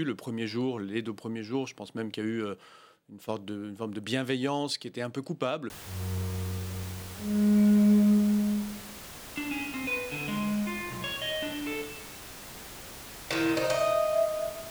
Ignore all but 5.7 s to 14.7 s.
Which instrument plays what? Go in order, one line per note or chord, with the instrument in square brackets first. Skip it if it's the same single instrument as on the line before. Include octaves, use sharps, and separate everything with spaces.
[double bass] F#2
G#3
[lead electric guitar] D4
C#4
C4
B4
D3
G#3
F4
B1
C#5
D#5
D4
A4
[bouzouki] A#2 D#3 [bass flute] E4
[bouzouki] D#4 [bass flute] C5
[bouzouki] D#5 [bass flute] E5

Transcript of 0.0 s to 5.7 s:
Le premier jour, les deux premiers jours, je pense même qu'il y a eu une, forme de, forme de bienveillance qui était un peu coupable.